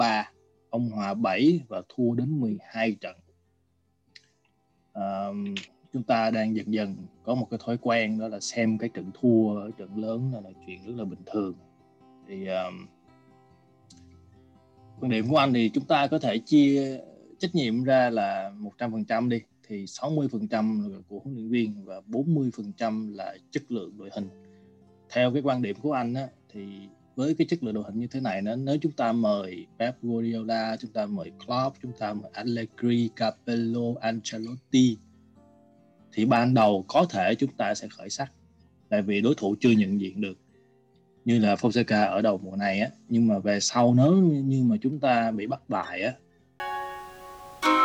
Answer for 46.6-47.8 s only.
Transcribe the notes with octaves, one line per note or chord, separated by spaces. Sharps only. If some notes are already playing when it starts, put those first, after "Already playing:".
Already playing: F#4 C#5 G#5
C4 D#4 F#4